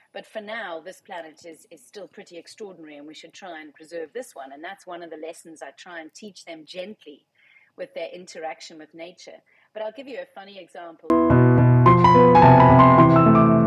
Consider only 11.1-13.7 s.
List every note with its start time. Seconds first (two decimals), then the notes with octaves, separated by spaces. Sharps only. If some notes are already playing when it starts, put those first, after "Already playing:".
Already playing: B3 E4 C6
11.30 B2
11.58 B2
11.86 F3 C6
12.04 B5
12.14 B3
12.35 G#5
12.42 C3 A5
12.60 B5
12.69 C3
12.79 C6
12.98 E3 C6
13.16 E6
13.26 A3
13.35 D6